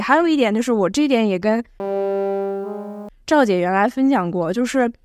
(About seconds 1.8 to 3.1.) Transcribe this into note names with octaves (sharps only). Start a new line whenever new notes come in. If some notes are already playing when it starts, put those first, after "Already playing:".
Already playing: G3
G#3